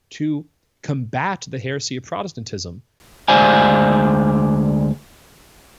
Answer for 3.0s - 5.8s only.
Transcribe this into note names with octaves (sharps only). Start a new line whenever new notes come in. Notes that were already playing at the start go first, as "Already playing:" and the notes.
D2 G#3 C5 D5 F5 G#5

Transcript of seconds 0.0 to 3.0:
to combat the heresy of Protestantism,